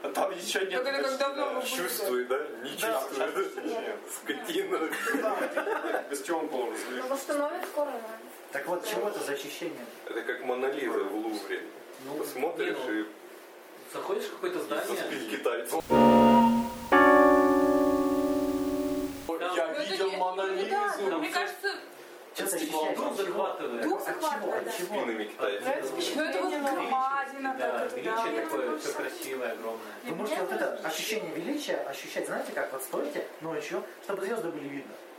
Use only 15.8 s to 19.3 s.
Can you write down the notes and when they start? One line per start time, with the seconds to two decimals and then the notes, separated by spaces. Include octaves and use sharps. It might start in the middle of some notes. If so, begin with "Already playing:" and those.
15.90 D2 C#3 A#3 A#5
16.92 C#4 D4 F#4 C#5 D5